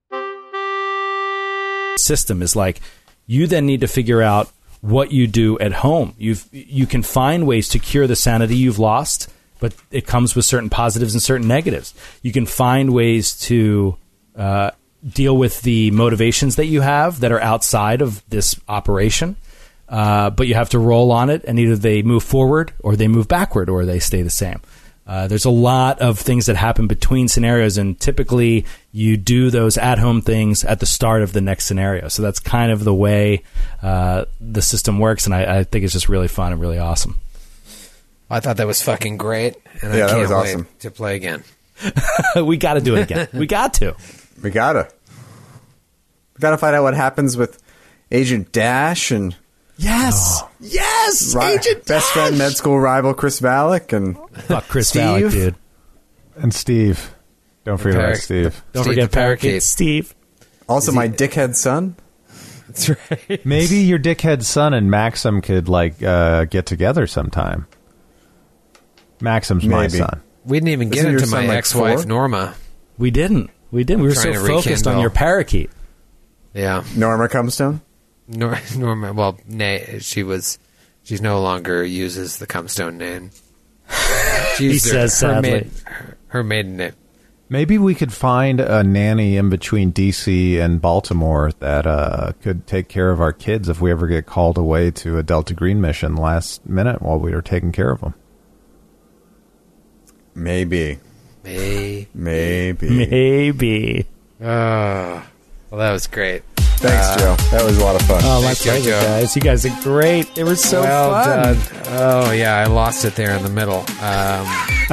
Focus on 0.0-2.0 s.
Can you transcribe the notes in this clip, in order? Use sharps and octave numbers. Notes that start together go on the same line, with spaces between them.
C4 G4
G4